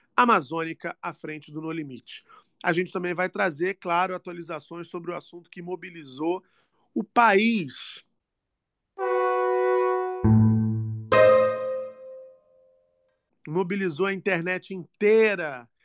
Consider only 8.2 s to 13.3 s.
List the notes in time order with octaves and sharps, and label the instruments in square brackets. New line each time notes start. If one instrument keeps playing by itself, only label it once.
[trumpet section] F#4 B4
[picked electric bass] A2
[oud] C5 D#5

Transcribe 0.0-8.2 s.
amazônica à frente do No Limite. A gente também vai trazer, claro, atualizações sobre o assunto que mobilizou o país,